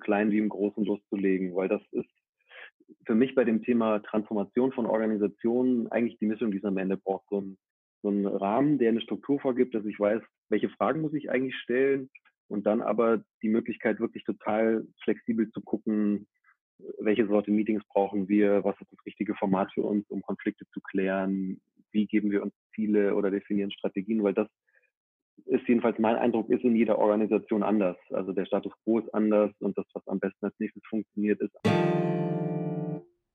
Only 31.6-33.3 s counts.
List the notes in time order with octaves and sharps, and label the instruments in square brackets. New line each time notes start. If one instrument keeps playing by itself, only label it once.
[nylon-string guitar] D3 D#3 F3 G3 A3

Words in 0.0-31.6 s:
Kleinen wie im Großen loszulegen, weil das ist für mich bei dem Thema Transformation von Organisationen eigentlich die Mischung, die es am Ende braucht. So ein, so ein Rahmen, der eine Struktur vorgibt, dass ich weiß, welche Fragen muss ich eigentlich stellen und dann aber die Möglichkeit, wirklich total flexibel zu gucken, welche Sorte Meetings brauchen wir, was ist das richtige Format für uns, um Konflikte zu klären, wie geben wir uns Ziele oder definieren Strategien, weil das ist jedenfalls mein Eindruck, ist in jeder Organisation anders. Also der Status quo ist anders und das, was am besten als nächstes funktioniert, ist